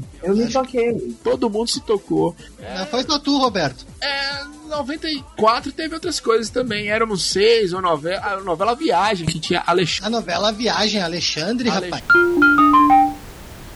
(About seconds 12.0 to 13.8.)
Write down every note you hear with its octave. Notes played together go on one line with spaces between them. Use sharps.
F6
F4
D4
F6
D4 D#6
C6
D4
G5